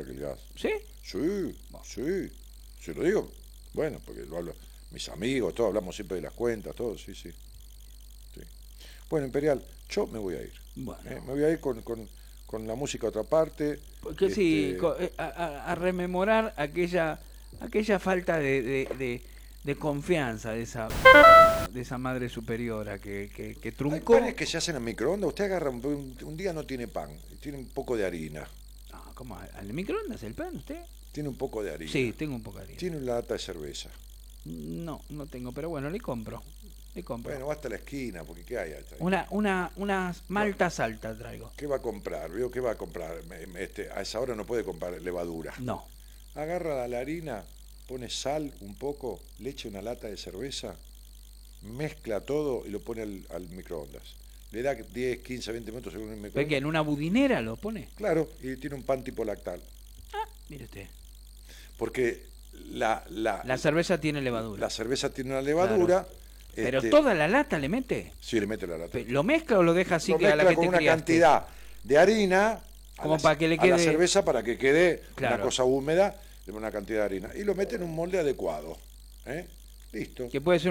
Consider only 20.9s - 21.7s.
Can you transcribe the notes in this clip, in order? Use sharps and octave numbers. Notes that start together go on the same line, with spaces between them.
C5
D4
E5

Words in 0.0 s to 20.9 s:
que el gas. ¿Sí? Sí, sí. Se lo digo. Bueno, porque lo hablo. Mis amigos, todos hablamos siempre de las cuentas, todo, sí, sí. sí. Bueno, Imperial, yo me voy a ir. Bueno. ¿eh? Me voy a ir con, con, con la música a otra parte. Porque sí, Este, co- eh, a, a- a rememorar aquella aquella falta de, de, de- de confianza de esa,